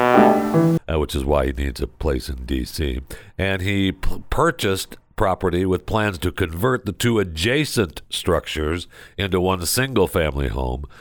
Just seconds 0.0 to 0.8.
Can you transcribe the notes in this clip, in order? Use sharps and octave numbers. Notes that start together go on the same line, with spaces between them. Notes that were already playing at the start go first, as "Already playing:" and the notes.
Already playing: B2
A3 D4 G4
E3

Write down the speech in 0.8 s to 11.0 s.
uh, which is why he needs a place in D.C. And he p- purchased property with plans to convert the two adjacent structures into one single family home,